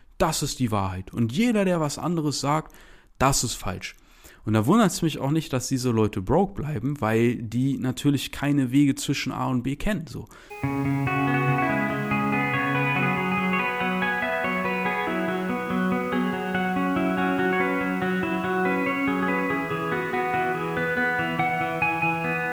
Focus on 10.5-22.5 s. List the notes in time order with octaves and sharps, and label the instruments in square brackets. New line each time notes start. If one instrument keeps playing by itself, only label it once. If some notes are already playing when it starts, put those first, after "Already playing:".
Already playing: [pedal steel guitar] G#4
C#3
C#3
C#3 F#4
B3
F#4
C#3
F#4
E4
G#3
G#3
C#3 G#4
B3 G#4
C#3 C#5
B3 B4
F#3 F#4
G#4
F#3
G#4
F#3
C#5
B3 B4
F#3 F#5
B3 G#5
B3 E5
F#3 C#5
F#3 B4
B3 G#4
F#3 E4
F#3 F#4
B3
F#3
B3
F#3 G#4
F#3
F#3 F#5
C#4
F#3 E4
C#4 F#4
F#3 F#4
C#5
C#4 B4
F#3
F#3 F#4
F#3 E4
F#3 F#4
C#4 B4
C#4 C#5
F#3 G#4
G#4
C#4 B4
E3 G#4
E3 G#4
B3 F#4
B3 F#4
E3 F#4
E3 G#4
B3 B4
B3 B4
E3
E3 F#5
E3
E3 G#5
E3 G#5
B3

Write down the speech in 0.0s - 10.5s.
das ist die Wahrheit. Und jeder, der was anderes sagt, das ist falsch. Und da wundert es mich auch nicht, dass diese Leute broke bleiben, weil die natürlich keine Wege zwischen A und B kennen, so.